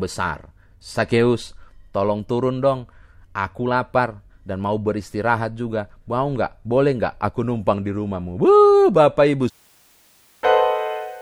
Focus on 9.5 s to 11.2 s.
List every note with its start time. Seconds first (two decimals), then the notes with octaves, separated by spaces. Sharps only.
10.43 A4 B4 C5 D#5 F#5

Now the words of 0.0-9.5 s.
besar. Sakeus, tolong turun dong, aku lapar dan mau beristirahat juga. Mau nggak? Boleh nggak aku numpang di rumahmu? Wuh, Bapak Ibu,